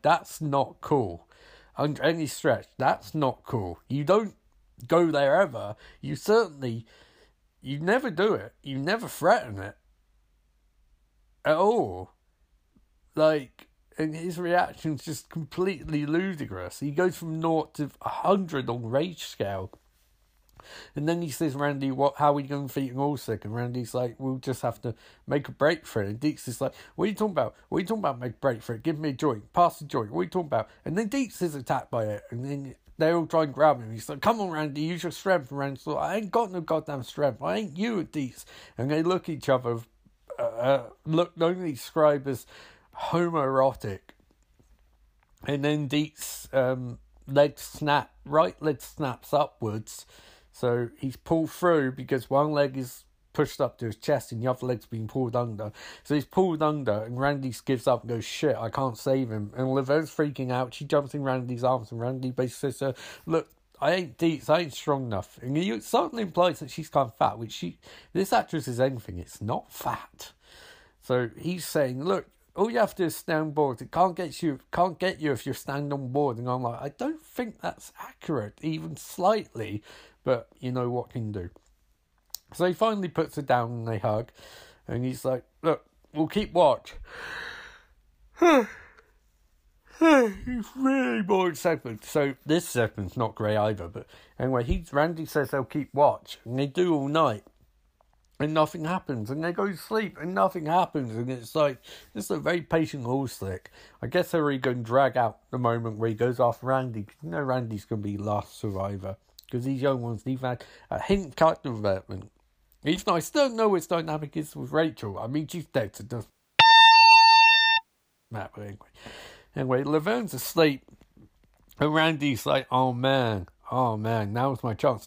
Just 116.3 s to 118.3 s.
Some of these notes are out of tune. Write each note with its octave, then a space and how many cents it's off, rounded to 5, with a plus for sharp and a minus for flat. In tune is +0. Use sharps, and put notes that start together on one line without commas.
A5 +45